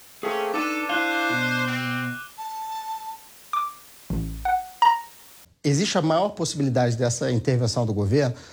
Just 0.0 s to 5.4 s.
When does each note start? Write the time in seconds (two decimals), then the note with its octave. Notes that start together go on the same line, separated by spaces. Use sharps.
0.23 A3 A#3 C4 C#4 G#4
0.54 D4 D#4 A4 B4 A5 D6 D#7
0.89 E4 C5 F5 F#6 G7
1.30 B2
1.68 C4
2.38 A5
3.53 D6
4.10 A1
4.45 F#5
4.82 A#5